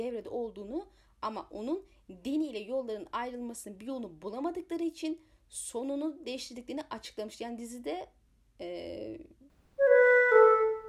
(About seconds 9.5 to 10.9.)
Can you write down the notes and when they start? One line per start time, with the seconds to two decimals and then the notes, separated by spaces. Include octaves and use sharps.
9.79 C#5
9.87 B4
10.32 A4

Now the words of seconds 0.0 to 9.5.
devrede olduğunu ama onun Deni ile yolların ayrılmasının bir yolunu bulamadıkları için sonunu değiştirdiklerini açıklamış. Yani dizide e,